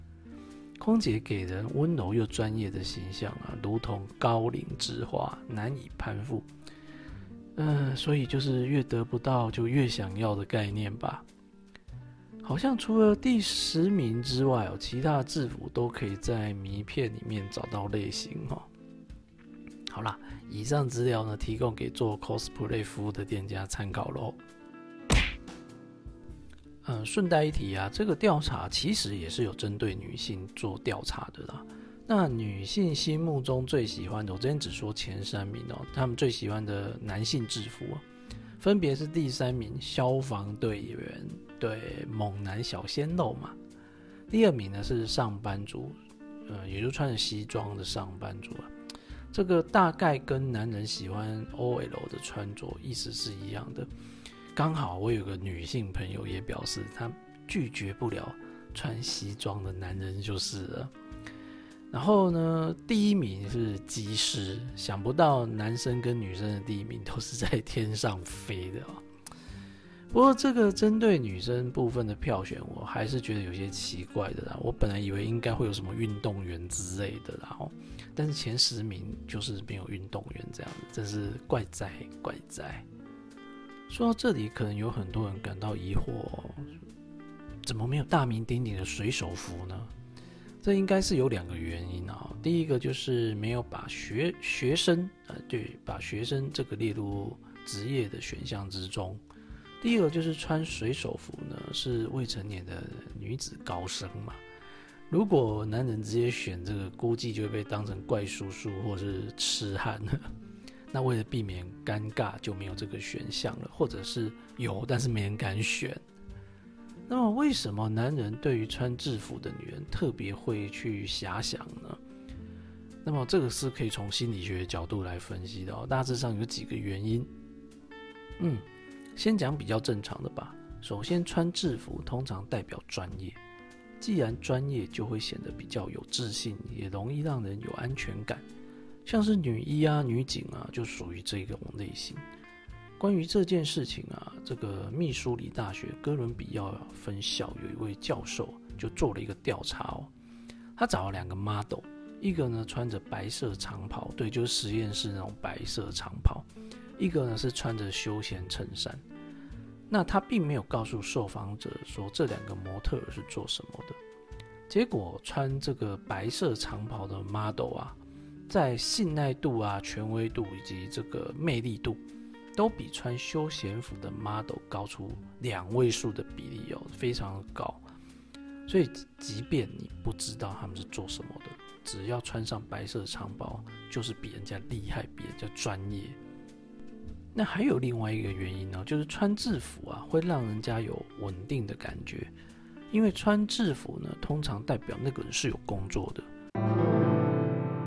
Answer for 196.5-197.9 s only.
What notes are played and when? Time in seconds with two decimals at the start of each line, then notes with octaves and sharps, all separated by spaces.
196.55 A2 G3
196.66 F3
196.78 E3
196.86 A3
196.92 C3
197.01 D3